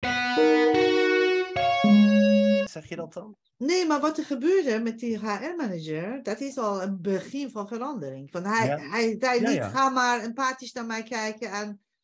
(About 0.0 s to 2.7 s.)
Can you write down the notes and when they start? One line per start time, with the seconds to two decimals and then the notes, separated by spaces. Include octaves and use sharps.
0.04 B4 F#5
0.37 D#4 A#4
0.75 F#4
1.56 C#5 F5
1.84 G#3